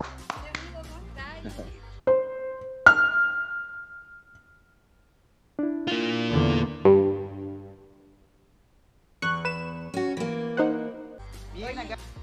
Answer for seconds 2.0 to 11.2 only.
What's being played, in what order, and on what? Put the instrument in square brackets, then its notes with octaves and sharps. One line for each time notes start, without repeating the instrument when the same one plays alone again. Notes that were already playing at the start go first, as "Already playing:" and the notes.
[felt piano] C5
F6
[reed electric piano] D4 E4
[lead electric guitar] A#3 F4
[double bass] E2 D3
[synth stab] G2
[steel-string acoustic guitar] E2 [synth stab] C#6 F#6
[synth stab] B4 E7
[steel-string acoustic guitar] C#4 F#4
E3 A#3
[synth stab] D#4 C5 F#5